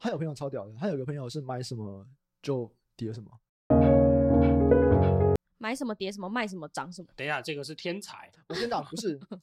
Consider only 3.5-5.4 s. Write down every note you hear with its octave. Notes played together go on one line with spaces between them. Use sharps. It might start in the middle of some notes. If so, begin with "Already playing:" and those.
D#2 C#3 D#5
C#5
D#2 C#3
G#4
B4
G#4
F#2 C#3
G#4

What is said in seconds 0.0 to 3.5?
他有朋友超屌的，他有个朋友是买什么就跌什么，